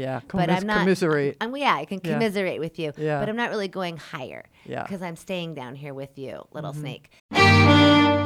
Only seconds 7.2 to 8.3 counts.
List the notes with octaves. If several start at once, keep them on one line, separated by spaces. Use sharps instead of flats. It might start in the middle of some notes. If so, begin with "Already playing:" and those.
G2 D#3 A#3 G4
D4